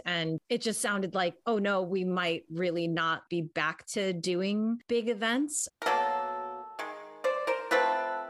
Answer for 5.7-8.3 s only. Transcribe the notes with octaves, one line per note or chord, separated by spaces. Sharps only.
A#4
B2 F#3 A#3 A4
D#3 G#3
C5 D5
A#4 C5
F3 A3 C4 A4 B4